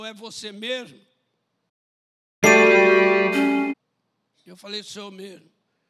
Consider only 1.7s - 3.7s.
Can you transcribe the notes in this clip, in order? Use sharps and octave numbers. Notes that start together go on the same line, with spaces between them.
G3 A3 F#4 G4 D5 C7 D#7
C#4